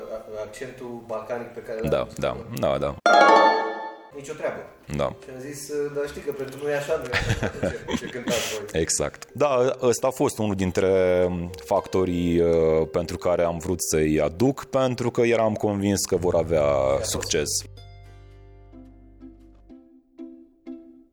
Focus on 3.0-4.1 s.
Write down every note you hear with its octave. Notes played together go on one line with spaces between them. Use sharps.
F5
G#5
C#5
A4
A5